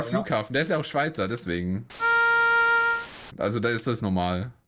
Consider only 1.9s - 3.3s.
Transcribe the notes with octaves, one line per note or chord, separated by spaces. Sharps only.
A#4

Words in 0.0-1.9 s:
Flughafen, der ist ja auch Schweizer, deswegen.